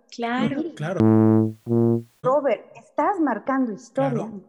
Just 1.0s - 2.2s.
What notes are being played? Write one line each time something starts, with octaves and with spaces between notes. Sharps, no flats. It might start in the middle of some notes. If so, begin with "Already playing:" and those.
Already playing: A2
A#2